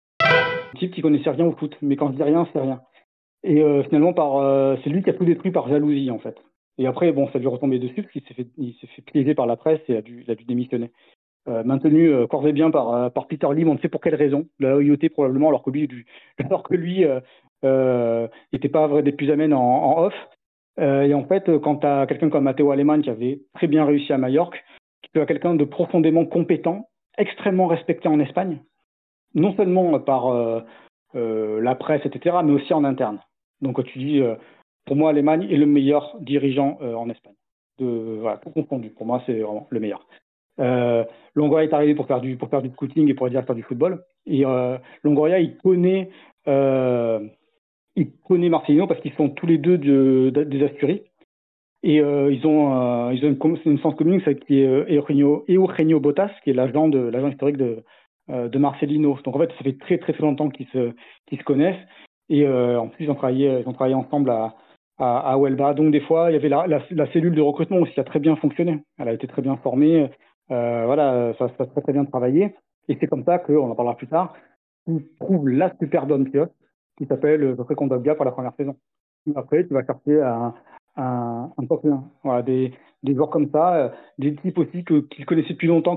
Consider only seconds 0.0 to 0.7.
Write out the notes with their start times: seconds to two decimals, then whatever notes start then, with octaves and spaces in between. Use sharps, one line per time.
0.20 E5
0.25 G5
0.31 B4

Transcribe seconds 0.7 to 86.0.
type qui connaissait rien au foot. Mais quand je dis rien, c'est rien. Et euh, finalement, euh, c'est lui qui a tout détruit par jalousie, en fait. Et après, bon, ça lui est retombé dessus parce qu'il s'est fait, il par la presse et a dû, il a dû démissionner. Euh, maintenu corps et bien par, Peter Lim, on ne sait pour quelle raison. La probablement, alors que lui, alors que lui n'était pas vrai des plus amènes en off. Et en fait, quand tu as quelqu'un comme Matteo Alemann qui avait très bien réussi à Majorque, tu as quelqu'un de profondément compétent, extrêmement respecté en Espagne, non seulement par la presse, etc., mais aussi en interne. Donc tu dis, pour moi, l'Allemagne est le meilleur dirigeant en Espagne. De, voilà, tout confondu. Pour moi, c'est vraiment le meilleur. Euh, Longoria est arrivé pour faire du pour faire du et pour être directeur du football. Et euh, Longoria, il connaît euh, il connaît Marcelino parce qu'ils sont tous les deux de, des Asturies. Et euh, ils ont euh, ils ont une, une sens commune, c'est qui est Eugenio, Eugenio Botas, qui est l'agent de l'agent historique de de Marcelino. Donc en fait, ça fait très très très longtemps qu'ils se qu'ils se connaissent. Et en plus, ils ont travaillé ils ont travaillé ensemble à à, à. Donc des fois, il y avait la, la, la, cellule de recrutement aussi qui a très bien fonctionné. Elle a été très bien formée. Euh, voilà, ça se passe très, très bien de travailler. Et c'est comme ça qu'on en parlera plus tard, tu trouves la super bonne pioche qui s'appelle Geoffrey Kondogbia pour la première saison. Après, tu vas chercher un, un, un top 1. Voilà, des, des joueurs comme ça, euh, des types aussi que, qu'ils connaissaient depuis longtemps,